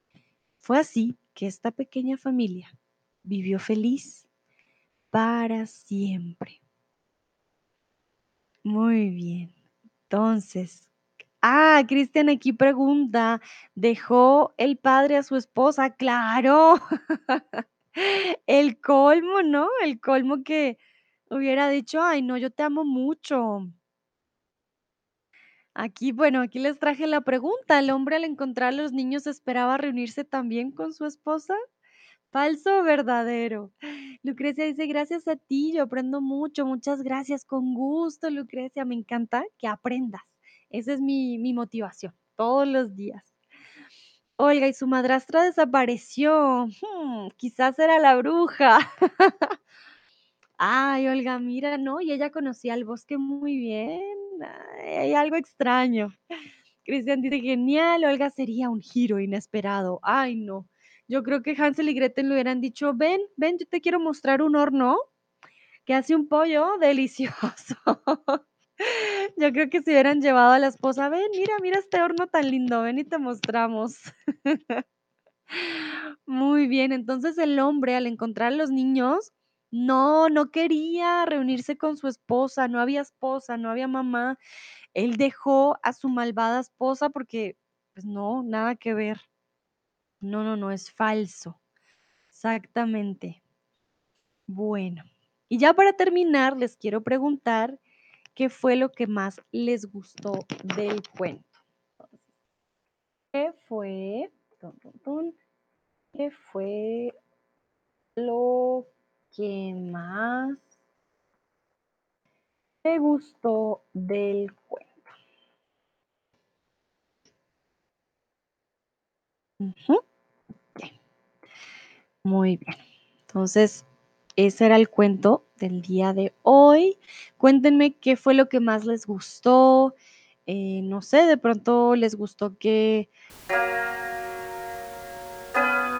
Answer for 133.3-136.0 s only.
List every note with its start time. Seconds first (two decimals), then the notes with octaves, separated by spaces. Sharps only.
133.49 F#3 A#3
135.54 B3 C#4 B4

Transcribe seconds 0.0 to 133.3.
Fue así que esta pequeña familia vivió feliz para siempre. Muy bien. Entonces, ah, Cristian aquí pregunta, ¿dejó el padre a su esposa? Claro, el colmo, ¿no? El colmo que hubiera dicho, ay, no, yo te amo mucho. Aquí, bueno, aquí les traje la pregunta. ¿El hombre al encontrar a los niños esperaba reunirse también con su esposa? ¿Falso o verdadero? Lucrecia dice, gracias a ti, yo aprendo mucho, muchas gracias, con gusto, Lucrecia, me encanta que aprendas. Esa es mi, motivación, todos los días. Olga, y su madrastra desapareció. Hmm, quizás era la bruja. Ay, Olga, mira, ¿no? Y ella conocía el bosque muy bien. Ay, hay algo extraño. Cristian dice, genial, Olga sería un giro inesperado. Ay, no. Yo creo que Hansel y Gretel le hubieran dicho, ven, ven, yo te quiero mostrar un horno que hace un pollo delicioso. Yo creo que se hubieran llevado a la esposa, ven, mira, mira este horno tan lindo, ven y te mostramos. Muy bien, entonces el hombre al encontrar a los niños, no, no quería reunirse con su esposa, no había esposa, no había mamá. Él dejó a su malvada esposa porque, pues no, nada que ver. No, no, no, es falso. Exactamente. Bueno, y ya para terminar, les quiero preguntar qué fue lo que más les gustó del cuento. ¿Qué fue? ¿Qué fue lo que más te gustó del cuento? Muy bien. Entonces, ese era el cuento del día de hoy. Cuéntenme qué fue lo que más les gustó. Eh, no sé, de pronto les gustó que